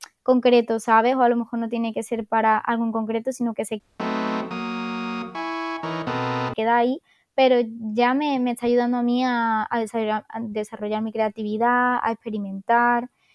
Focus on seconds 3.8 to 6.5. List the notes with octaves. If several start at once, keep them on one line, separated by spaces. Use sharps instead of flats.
F#3 A3 B3 C4 D#4
F#3 A#3 D#6
E4 G#5 C#6
E3 D#4 A#4 C#5
B2 B3 C4 A4 A#4 D#5